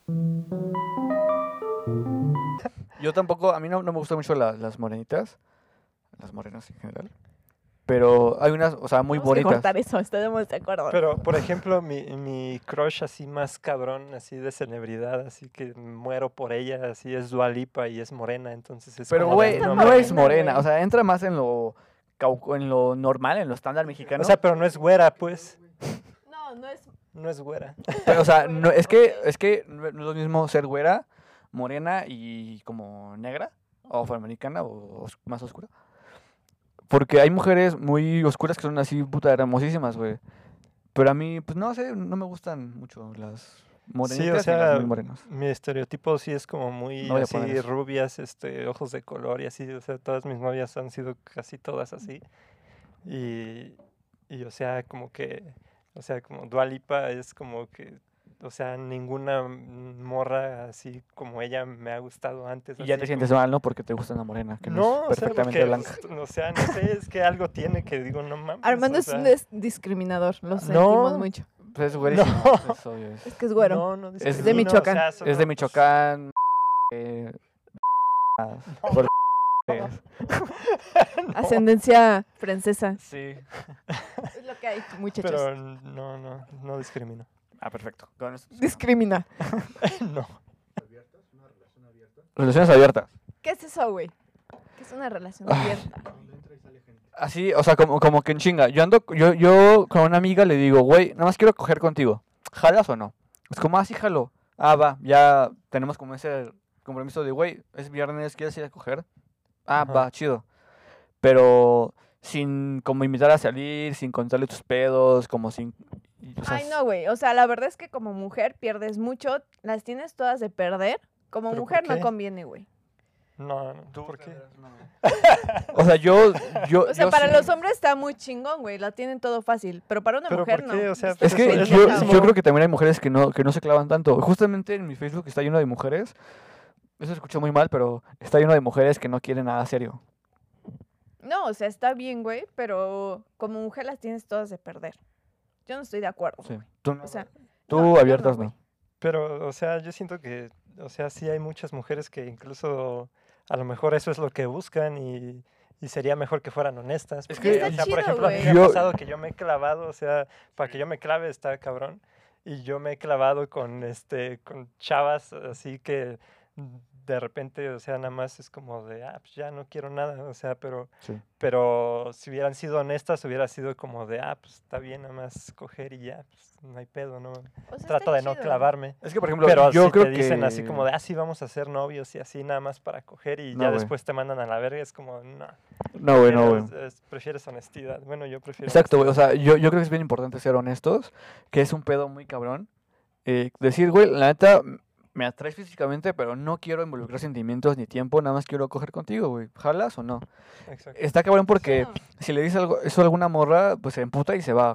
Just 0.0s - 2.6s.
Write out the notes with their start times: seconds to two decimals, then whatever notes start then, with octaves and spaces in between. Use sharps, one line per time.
0.08 E3
0.52 F#3
0.75 B5
0.97 C4
1.10 D#5
1.29 D6
1.62 A4
1.87 A#2
2.06 C4
2.22 D3
2.35 B5